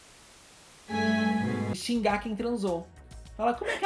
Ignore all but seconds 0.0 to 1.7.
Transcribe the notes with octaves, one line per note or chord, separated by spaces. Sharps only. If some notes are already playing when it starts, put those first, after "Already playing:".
G2 A3 G#5 B6
G#2 B2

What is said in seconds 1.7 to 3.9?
xingar quem transou. Fala, como é que